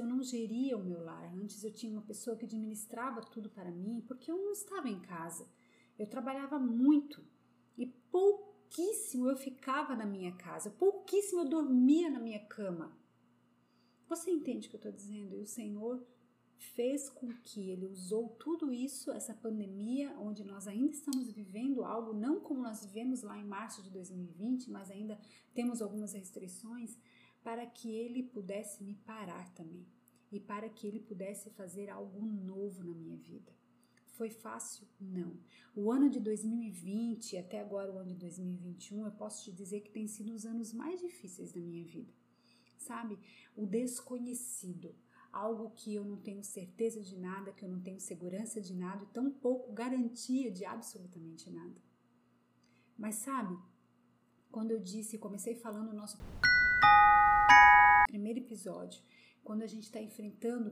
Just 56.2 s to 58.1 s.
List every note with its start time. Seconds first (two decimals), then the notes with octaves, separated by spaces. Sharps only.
56.44 F#6 B6
56.82 G#5 D#6 A#6
57.49 G#5 B5 G#6 A#6 C#7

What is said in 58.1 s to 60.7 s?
primeiro episódio, quando a gente está enfrentando,